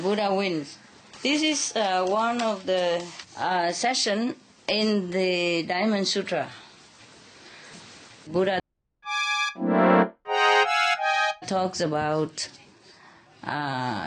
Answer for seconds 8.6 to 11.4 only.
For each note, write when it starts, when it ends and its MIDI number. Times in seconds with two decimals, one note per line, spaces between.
9.05 9.48 80
9.05 9.48 86
9.58 10.02 54
9.58 10.02 57
9.58 10.02 58
9.58 10.02 60
9.58 10.02 62
9.58 10.02 64
10.27 10.63 68
10.27 10.63 72
10.27 10.63 75
10.27 10.63 78
10.27 10.63 79
10.27 10.63 82
10.63 10.93 77
10.63 10.93 78
10.63 10.93 80
10.63 10.93 88
10.97 11.30 75
10.97 11.30 79
10.97 11.30 80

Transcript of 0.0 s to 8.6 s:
Buddha wins. This is uh, one of the uh, session in the Diamond Sutra. Buddha